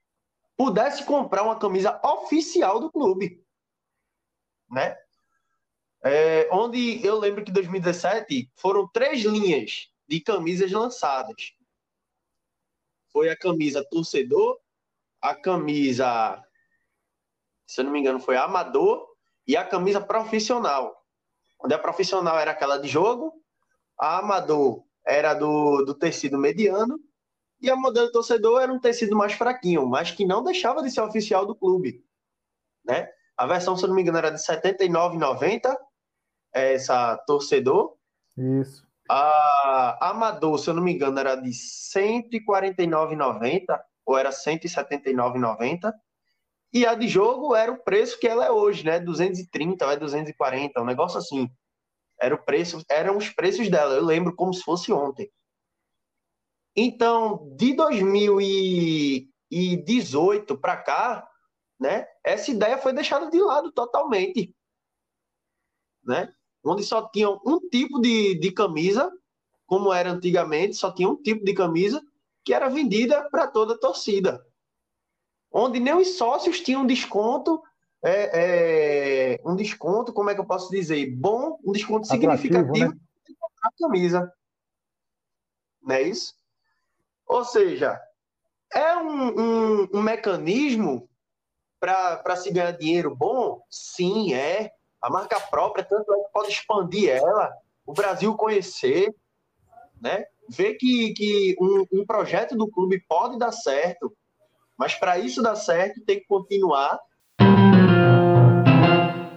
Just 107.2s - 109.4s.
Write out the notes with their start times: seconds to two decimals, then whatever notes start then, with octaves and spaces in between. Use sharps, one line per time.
107.40 A#2 G3 G4
107.56 G3 G4
107.72 A#2 F#3 F#4
107.88 F3 F4
108.03 B2
108.35 B2
108.66 C3 E3 E4
108.82 E3 F3 F4